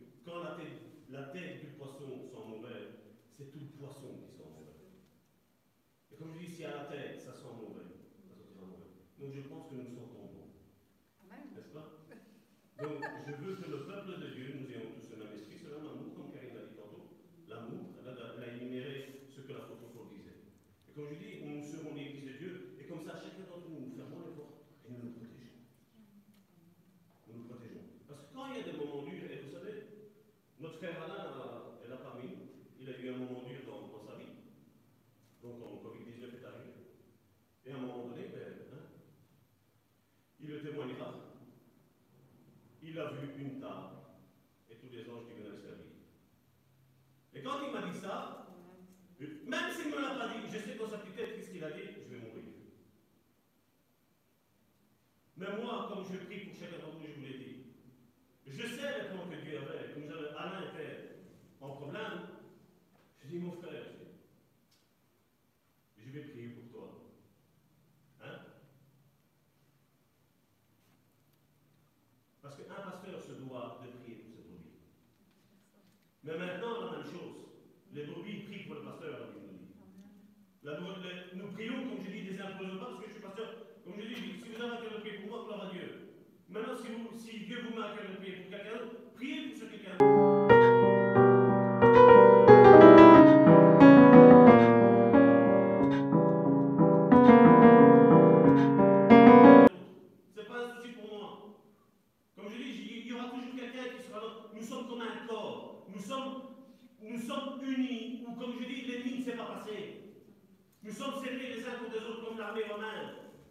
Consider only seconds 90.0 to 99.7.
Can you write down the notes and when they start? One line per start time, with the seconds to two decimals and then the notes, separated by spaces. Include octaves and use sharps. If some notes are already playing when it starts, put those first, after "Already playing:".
Already playing: C#3 G3 G4 G#4
90.15 G3
90.49 B2 A#4
90.82 G3
91.15 B2 G4
91.48 G3
91.82 B2 A#4
91.95 B4
92.08 A#4
92.15 G3
92.47 B2 G#4
92.64 G4
92.73 D#4
92.81 G3 E4
92.98 E4
93.14 C#3 D#4
93.47 E3 G3
93.80 C#3 C#4
93.97 B3
94.13 E3 G3 B3
94.31 B3
94.47 A#2 A#3
94.80 G3
95.13 A#2 C#4
95.46 G3
95.79 C#3
96.12 E3 G3
96.45 C#3
96.78 E3 G3
97.12 C#3 B3
97.28 A#3
97.45 E3 G3 B3
97.62 A#3
97.78 C#3
98.11 E3 G3
98.44 C#3
98.78 G3
99.10 C#3 A#3
99.27 B3
99.44 G3 C#4